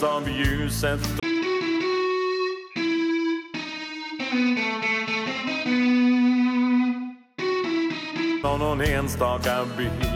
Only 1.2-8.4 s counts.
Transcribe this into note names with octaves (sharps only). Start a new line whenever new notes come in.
E4
F#4
E4
F#4
E4
D#4
C4
B3
A3
A3
A3
C4
D#4
B3
F#4
E4
D#4
E4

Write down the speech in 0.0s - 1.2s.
av ljuset